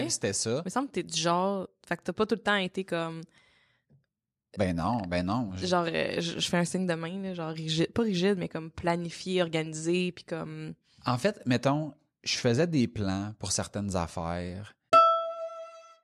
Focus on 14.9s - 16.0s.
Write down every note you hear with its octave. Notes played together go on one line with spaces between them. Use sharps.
E5